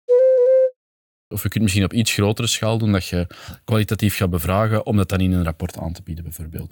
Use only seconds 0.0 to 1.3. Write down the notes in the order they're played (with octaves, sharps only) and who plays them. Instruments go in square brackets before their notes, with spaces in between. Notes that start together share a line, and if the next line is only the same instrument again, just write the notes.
[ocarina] B4
C5
B4
C5